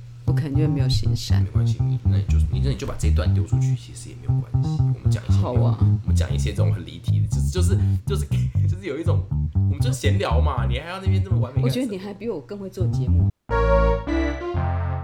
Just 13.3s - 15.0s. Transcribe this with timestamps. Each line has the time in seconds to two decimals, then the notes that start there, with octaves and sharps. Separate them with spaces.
13.49 A1 A#4 C#5
14.06 C2 D4 E4 B6
14.41 F4
14.54 F2 C3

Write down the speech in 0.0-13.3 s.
我可能就会没有行善。没关系，你那你就你那你就把这一段丢出去，其实也没有关系。我们讲一些好啊，我们讲一些这种很离题的，就是就是就是就是有一种，我们就闲聊嘛，你还要那边这么完美？我觉得你还比我更会做节目。